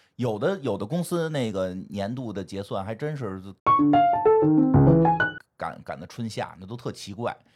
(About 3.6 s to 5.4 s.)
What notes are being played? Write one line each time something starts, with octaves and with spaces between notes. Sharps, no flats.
C#6
D3
F5
A5
A4
D#3
C4
C#2
E3
G#5
F#6